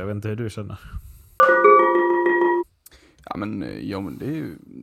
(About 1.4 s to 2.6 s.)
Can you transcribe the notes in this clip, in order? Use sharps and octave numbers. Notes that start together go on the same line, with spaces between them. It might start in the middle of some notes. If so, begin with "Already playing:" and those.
Already playing: C5 D6
F4
G#4
F4
F4
F4
F4
F4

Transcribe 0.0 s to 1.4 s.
Jag vet inte hur du känner.